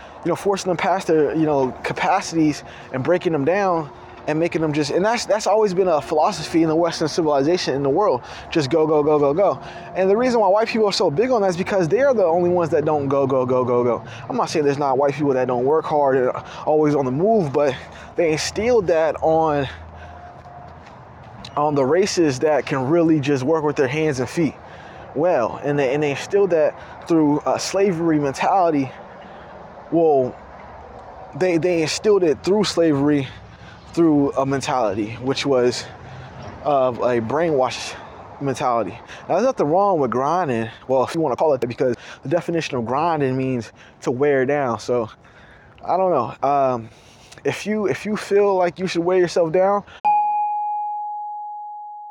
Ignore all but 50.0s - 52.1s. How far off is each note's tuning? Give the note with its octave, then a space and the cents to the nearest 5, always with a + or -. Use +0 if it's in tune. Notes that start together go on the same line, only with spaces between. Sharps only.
G#5 +10